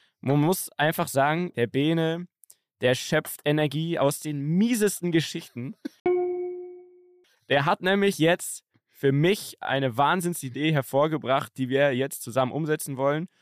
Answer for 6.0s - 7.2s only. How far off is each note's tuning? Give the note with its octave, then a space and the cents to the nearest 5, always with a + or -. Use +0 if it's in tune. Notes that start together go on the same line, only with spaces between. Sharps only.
F4 +45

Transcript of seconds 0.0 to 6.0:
Man muss einfach sagen, der Bene, der schöpft Energie aus den miesesten Geschichten.